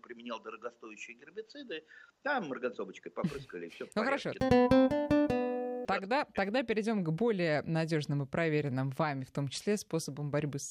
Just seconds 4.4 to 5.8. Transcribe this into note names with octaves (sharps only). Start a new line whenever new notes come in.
C4
B3
C4
D4
D4
B3